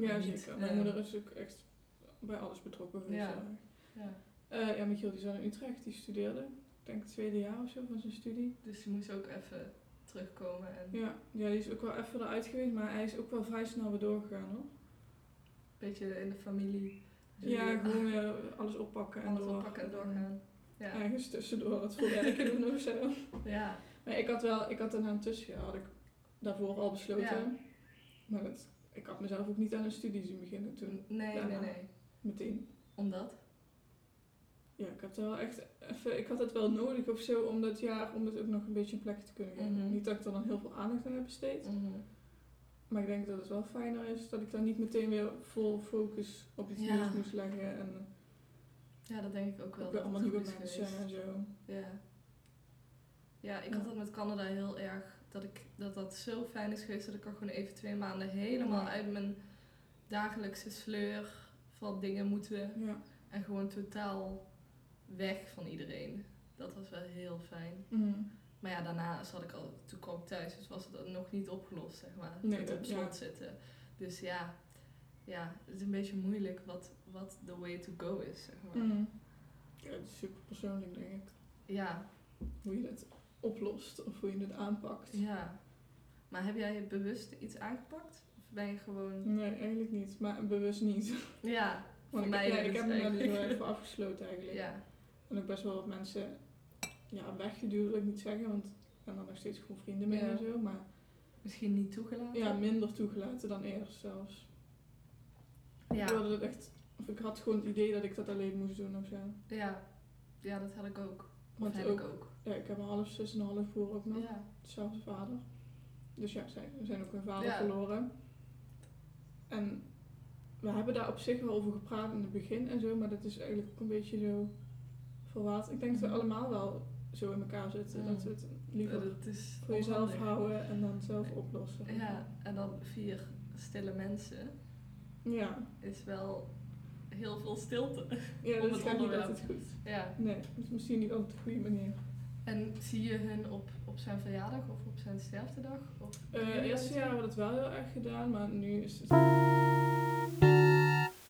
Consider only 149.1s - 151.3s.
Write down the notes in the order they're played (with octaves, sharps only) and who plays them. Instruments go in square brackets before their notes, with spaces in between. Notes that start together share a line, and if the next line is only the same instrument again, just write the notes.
[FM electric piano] C#3 [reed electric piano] E4 F4 [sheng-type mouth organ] A#4
[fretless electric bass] D3 [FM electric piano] F#4 [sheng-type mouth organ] A5 A#5 F6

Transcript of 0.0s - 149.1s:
Ja, maar niet, zeker. Mijn eh, moeder is ook echt bij alles betrokken geweest. Ja. Ja. Eh, ja, Michiel die zat in Utrecht, die studeerde. Ik denk het tweede jaar of zo van zijn studie. Dus je moest ook even terugkomen. En Ja, ja die is ook wel even eruit geweest, maar hij is ook wel vrij snel weer doorgegaan hoor. een beetje in de familie. Ja, gewoon weer alles oppakken en alles door. oppakken en doorgaan. Ja. Ergens tussendoor wat voor werken doen of zo. ja. Maar ik had wel, ik had een tussenjaar, had ik daarvoor al besloten. Ja. Maar het, ik had mezelf ook niet aan een studie zien beginnen toen, Nee, nee, nee. meteen. Omdat? Ja, ik heb er wel echt even, ik had het wel nodig of zo om dat jaar, om het ook nog een beetje een plekje te kunnen geven. Mhm. Niet dat ik er dan heel veel aandacht aan heb besteed. Mhm. Maar ik denk dat het wel fijner is dat ik daar niet meteen weer vol focus op iets Ja. nieuws moest leggen. En Ja, dat denk ik ook wel. ook dat allemaal nieuwe mensen en zo. Ja. Ja, ik Ja. had dat met Canada heel erg. Dat, ik, dat dat zo fijn is geweest dat ik er gewoon even twee maanden helemaal Ja. uit mijn dagelijkse sleur van dingen moeten. En gewoon totaal weg van iedereen. Dat was wel heel fijn. Mhm. Maar ja, daarna zat ik al, toen kwam ik thuis, dus was het nog niet opgelost, zeg maar. Nee, het dat- op slot ja. zitten. Dus ja, ja, het is een beetje moeilijk wat, wat the way to go is, zeg maar. Mhm. Ja, het is super persoonlijk denk ik. Ja, Hoe je het oplost of hoe je het aanpakt. ja. Maar heb jij bewust iets aangepakt? Of ben je gewoon... Nee, eigenlijk niet. Maar bewust niet. Ja, Want mij ik, ja, dus ik heb me daar dus eigenlijk. wel even afgesloten eigenlijk. Ja, En ook best wel wat mensen ja, weggeduwd, wil ik niet zeggen, want ik ben dan nog steeds gewoon vrienden mee Ja. en zo. Maar misschien niet toegelaten. ja, minder toegelaten dan eerst zelfs. Ik ja. wilde het echt, of ik had gewoon het idee dat ik dat alleen moest doen of zo. Ja. ja, dat had ik ook. Want heb ook, ik ook. Ja, ik heb een half zus en een half broer ook nog. Ja. Dezelfde vader. Dus ja, zij, we zijn ook hun vader Ja. verloren. En we hebben daar op zich wel over gepraat in het begin en zo, maar dat is eigenlijk ook een beetje zo verwaard. Ik denk dat we Mhm. allemaal wel zo in elkaar zitten. Mhm. Dat we het liever Dat is voor jezelf onhandig. houden en dan zelf oplossen. Ja, en dan vier stille mensen Ja, is wel heel veel stilte. ja dat gaat niet altijd goed. Ja. Nee, dat is misschien niet altijd de goede manier. En zie je hun op, op zijn verjaardag of op zijn sterftedag? Of Eh eerste jaar hebben we dat wel heel erg gedaan, maar nu is het